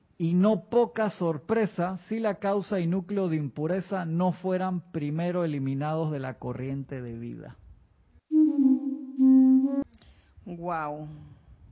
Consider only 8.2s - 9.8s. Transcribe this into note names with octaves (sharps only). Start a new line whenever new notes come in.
D#4
C#4
C4
C4
C#4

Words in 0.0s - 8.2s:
y no poca sorpresa si la causa y núcleo de impureza no fueran primero eliminados de la corriente de vida.